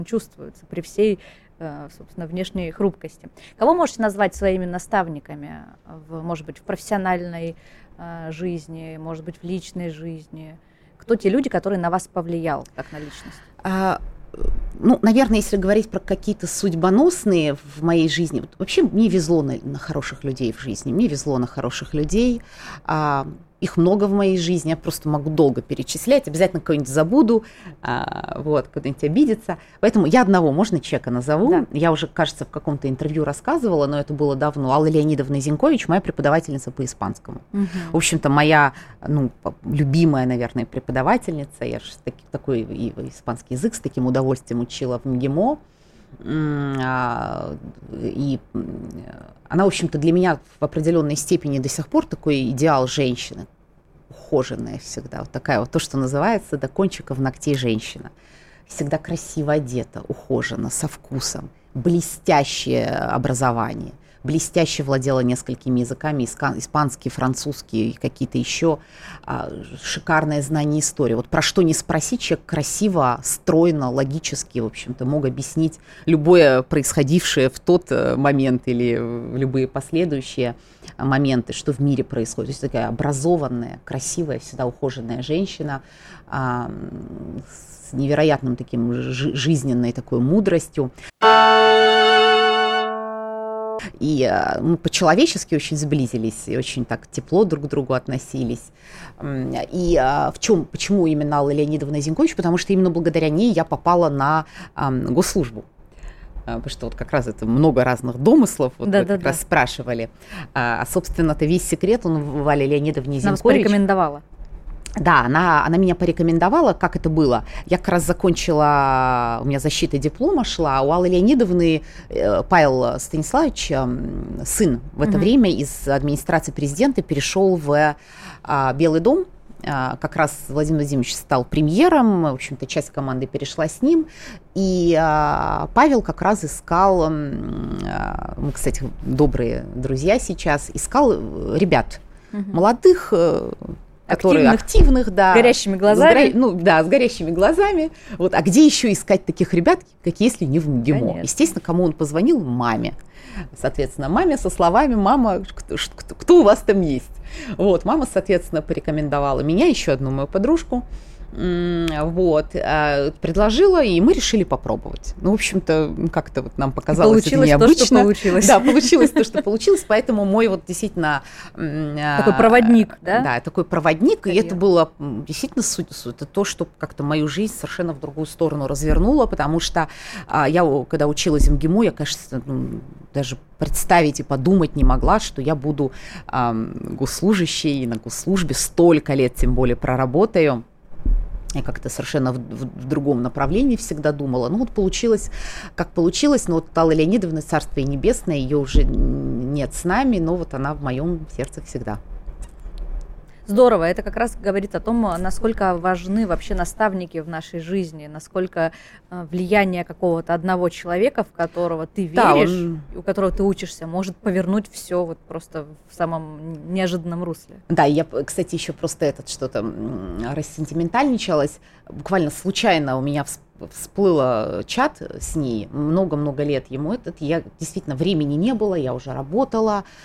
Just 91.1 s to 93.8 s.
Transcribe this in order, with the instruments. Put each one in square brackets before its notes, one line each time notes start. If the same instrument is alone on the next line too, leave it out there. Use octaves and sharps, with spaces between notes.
[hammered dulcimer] A3 [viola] A4 F#5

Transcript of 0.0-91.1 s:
чувствуется при всей, э, собственно, внешней хрупкости. Кого можете назвать своими наставниками, в, может быть, в профессиональной жизни, может быть, в личной жизни? Кто те люди, которые на вас повлиял, как на личность? А, ну, наверное, если говорить про какие-то судьбоносные в моей жизни, вообще мне везло на, на хороших людей в жизни, мне везло на хороших людей. А, их много в моей жизни, я просто могу долго перечислять, обязательно кого-нибудь забуду, а, вот, кто-нибудь обидится. Поэтому я одного, можно человека назову? Да. Я уже, кажется, в каком-то интервью рассказывала, но это было давно. Алла Леонидовна Зинкович, моя преподавательница по испанскому. Угу. В общем-то, моя, ну, любимая, наверное, преподавательница. Я же таки, такой и испанский язык с таким удовольствием учила в МГИМО. А, и она, в общем-то, для меня в определенной степени до сих пор такой идеал женщины, ухоженная всегда, вот такая вот то, что называется до кончиков ногтей женщина. Всегда красиво одета, ухожена, со вкусом, блестящее образование– блестяще владела несколькими языками, испанский, французский какие-то еще, а, шикарное знание истории. Вот про что не спросить, человек красиво, стройно, логически, в общем-то, мог объяснить любое происходившее в тот э, момент или любые последующие моменты, что в мире происходит. То есть такая образованная, красивая, всегда ухоженная женщина а, с невероятным таким жизненной такой мудростью.